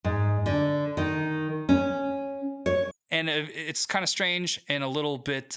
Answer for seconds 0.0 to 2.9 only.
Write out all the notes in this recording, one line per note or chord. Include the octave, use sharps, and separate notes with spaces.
G#2
D3
D#3
C#4
C#5